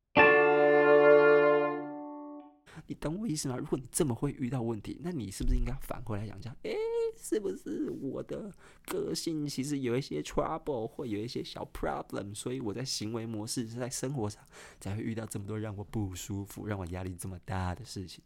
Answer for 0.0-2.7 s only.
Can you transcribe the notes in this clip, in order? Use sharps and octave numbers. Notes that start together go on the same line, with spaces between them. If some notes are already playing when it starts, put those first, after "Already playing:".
D3 D4 F4 F#4 A5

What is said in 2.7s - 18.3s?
你懂我意思吗？如果你这么会遇到问题，那你是不是应该反过来讲一下？诶，是不是我的 个性其实有一些 trouble，会有一些小 problem，所以我在行为模式是在生活上 才会遇到这么多让我不舒服、让我压力这么大的事情？